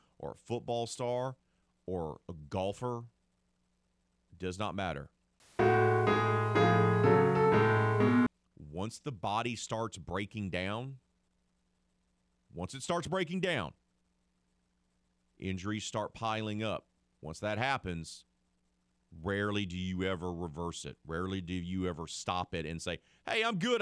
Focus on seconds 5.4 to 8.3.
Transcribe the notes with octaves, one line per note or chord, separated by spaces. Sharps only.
A2 G#3 F#4
A2 G#3 G#4
A2 F3 G#3 G#4
C#3 F#3 A4
A4
A2 G#3
B2 G#3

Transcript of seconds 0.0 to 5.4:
or a football star or a golfer, does not matter.